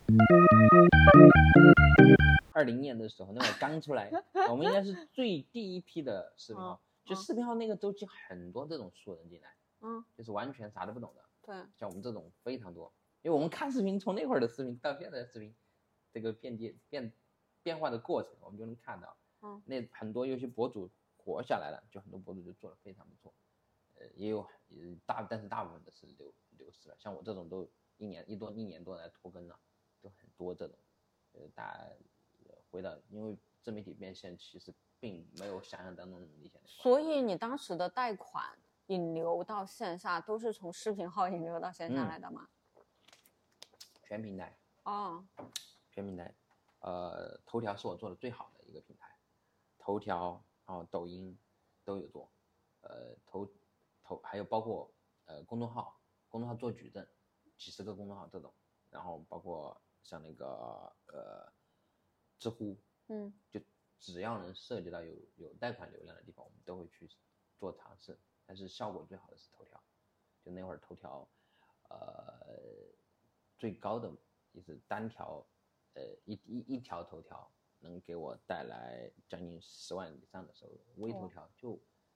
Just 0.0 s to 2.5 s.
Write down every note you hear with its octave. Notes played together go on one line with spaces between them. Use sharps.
A2
F5
F3 D#5
A2
F3
D#2 G5
D5
D3 F3 D#5
F5
D#2 G5
D3 F3 F5
D2 F5
C3 D#3 G3 G5
D2 G5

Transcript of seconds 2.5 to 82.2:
二零年的时候，那会儿刚出来，我们应该是最第一批的视频号。就视频号那个周期，很多这种素人进来，嗯，就是完全啥都不懂的，对，像我们这种非常多。因为我们看视频，从那会儿的视频到现在的视频，这个变界变变化的过程，我们就能看到。嗯，那很多有些博主活下来了，就很多博主就做的非常不错。呃，也有呃大，但是大部分的是流流失了。像我这种都一年一多一年多来拖更了，就很多这种。呃，大家回到，因为自媒体变现其实并没有想象当中那么理想的。所以你当时的贷款引流到线下都是从视频号引流到线下来的吗？全平台，哦，全平台，呃，头条是我做的最好的一个平台，头条，然后抖音都有做，呃，头头还有包括呃公众号，公众号做矩阵，几十个公众号这种，然后包括像那个呃知乎，嗯，就只要能涉及到有有贷款流量的地方，我们都会去做尝试。但是效果最好的是头条，就那会儿头条，呃，最高的也是单条，呃，一一一条头条能给我带来将近十万以上的收入，微头条就